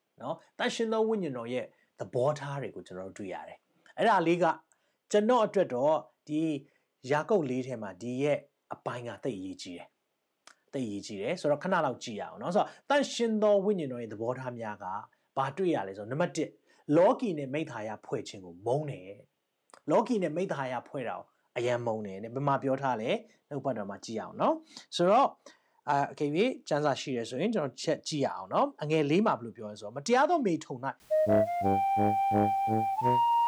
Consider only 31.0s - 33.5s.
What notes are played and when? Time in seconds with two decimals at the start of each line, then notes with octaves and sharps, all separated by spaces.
31.10 D#5
31.27 G#2 E5
31.45 F5
31.63 G2 G5
31.98 G#2
32.33 G#2
32.68 A2
32.96 A5
33.02 B2 A#5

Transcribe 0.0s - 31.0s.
နော်တန်ရှင်သောဝိညာဉ်တော်ရဲ့သဘောထားတွေကိုကျွန်တော်တွေ့ရတယ်အဲ့ဒါလေးကကျွန်တော်အတွက်တော့ဒီယာကုပ်လေးထဲမှာဒီရဲ့အပိုင်းကသိအရေးကြီးတယ်သိအရေးကြီးတယ်ဆိုတော့ခဏလောက်ကြည့်ရအောင်နော်ဆိုတော့တန်ရှင်သောဝိညာဉ်တော်ရဲ့သဘောထားများက ဘာတွေ့ရလဲဆိုတော့နံပါတ်1 လော်ကီနဲ့မိသားရဖွဲ့ခြင်းကိုမုန်းတယ်လော်ကီနဲ့မိသားရဖွဲ့တာကိုအယံမုန်းတယ်နဲ့ဘယ်မှာပြောထားလဲနှုတ်ပတ်တော်မှာကြည့်အောင်နော်ဆိုတော့အာခေပြေစံစာရှိတယ်ဆိုရင်ကျွန်တော်ချက်ကြည့်ရအောင်နော်အငယ်လေးမှာဘယ်လိုပြောလဲဆိုတော့မတရားသောမိထုံ၌